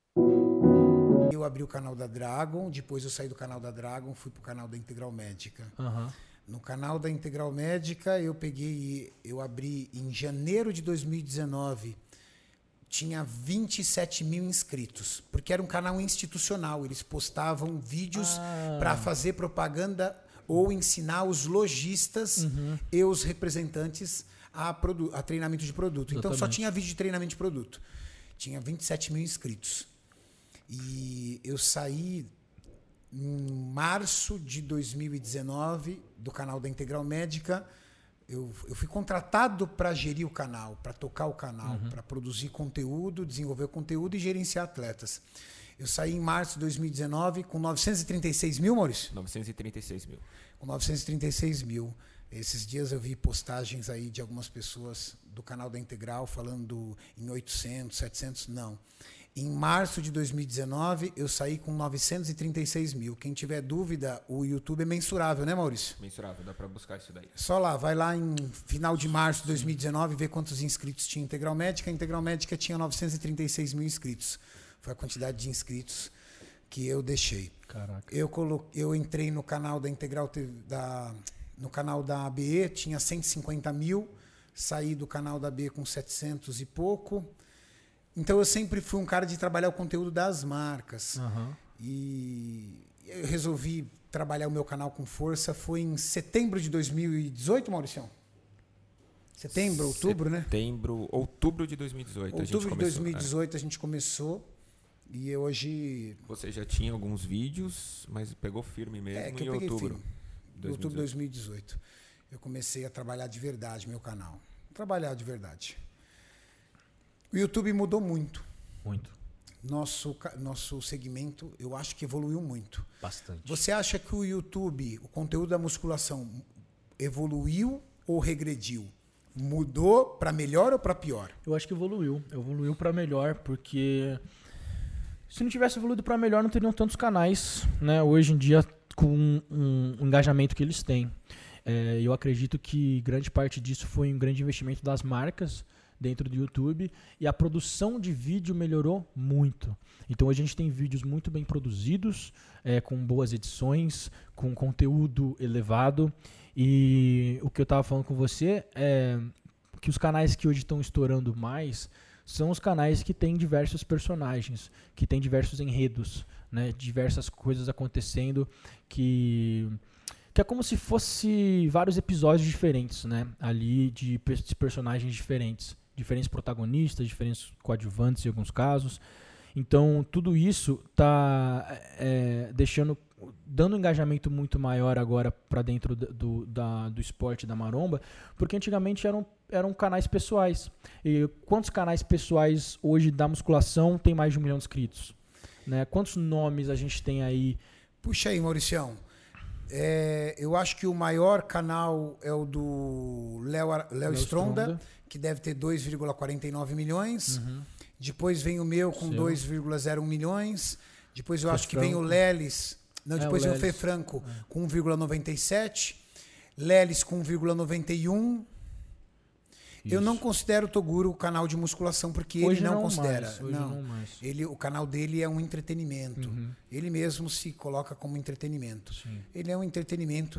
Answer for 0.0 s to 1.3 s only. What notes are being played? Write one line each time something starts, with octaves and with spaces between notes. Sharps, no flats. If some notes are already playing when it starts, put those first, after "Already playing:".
A#2 F#3 B3 E4
F#2 D#3 F#3 B3
C#3 G#3 C#4